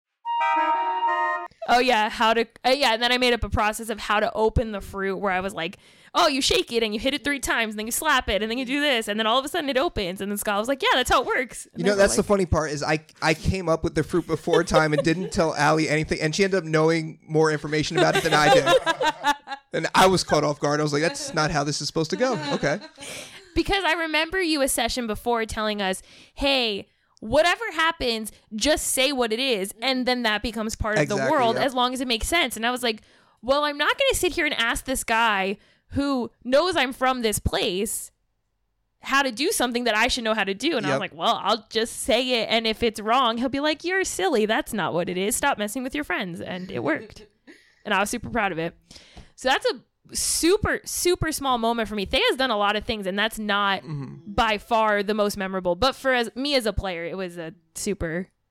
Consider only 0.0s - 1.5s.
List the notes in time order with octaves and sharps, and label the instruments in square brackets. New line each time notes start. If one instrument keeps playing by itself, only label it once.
[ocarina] A#5
[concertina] E5 G5 D#6
D#4 E4
F#4
F4 D#5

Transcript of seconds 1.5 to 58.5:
oh yeah, how to? Uh, yeah, and then I made up a process of how to open the fruit where I was like, "Oh, you shake it and you hit it three times, and then you slap it, and then you do this, and then all of a sudden it opens." And then Scott was like, "Yeah, that's how it works." And You know, were that's the funny part is I I came up with the fruit before time and didn't tell Allie anything, and she ended up knowing more information about it than I did. And I was caught off guard. I was like, "That's not how this is supposed to go." Okay. because I remember you a session before telling us, "Hey." Whatever happens, just say what it is, and then that becomes part of the world yep. as long as it makes sense. And I was like, well, I'm not going to sit here and ask this guy who knows I'm from this place how to do something that I should know how to do. And I was like, well, I'll just say it. And if it's wrong, he'll be like, you're silly. That's not what it is. Stop messing with your friends. And it worked. and I was super proud of it. So that's a super, super small moment for me. Thea's done a lot of things, and that's not by far the most memorable. But for as, me as a player, it was a super